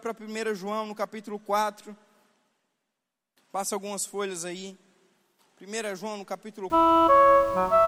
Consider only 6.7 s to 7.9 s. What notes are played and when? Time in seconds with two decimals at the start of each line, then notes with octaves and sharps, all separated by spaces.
6.72 E4
7.09 C#5
7.55 F#3
7.71 E5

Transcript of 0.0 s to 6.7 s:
para 1 João, no capítulo 4. Passa algumas folhas aí. 1 João, no capítulo